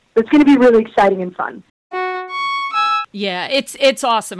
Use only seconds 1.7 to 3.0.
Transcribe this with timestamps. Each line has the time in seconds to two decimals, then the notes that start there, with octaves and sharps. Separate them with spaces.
1.92 F#4
2.30 C#6
2.73 G#5 E6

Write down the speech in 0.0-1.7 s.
It's going to be really exciting and fun.